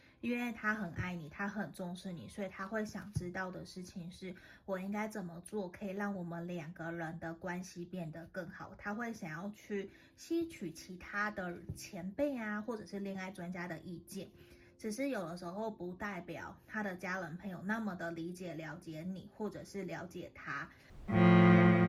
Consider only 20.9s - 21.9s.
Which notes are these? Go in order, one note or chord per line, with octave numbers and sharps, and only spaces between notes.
A2 F3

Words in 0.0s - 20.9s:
因为他很爱你，他很重视你，所以他会想知道的事情是我应该怎么做，可以让我们两个人的关系变得更好。他会想要去吸取其他的前辈啊，或者是恋爱专家的意见，只是有的时候不代表他的家人朋友那么的理解了解你，或者是了解他。